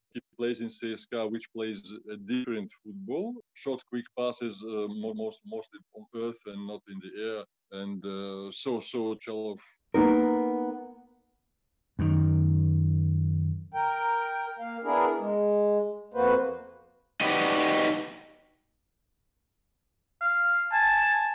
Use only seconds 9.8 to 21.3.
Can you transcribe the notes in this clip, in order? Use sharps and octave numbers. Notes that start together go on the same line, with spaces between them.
A#3 B3 D#4 A#4
F#2 D#3
A#4 G5
A#3 F5
B3 D4 E4 G#4 A#4
G#3
F2 A#3 B3 F#4 B4 C5
D#4 F#4 G4 B4 D5 D#5
F5
G#5 A5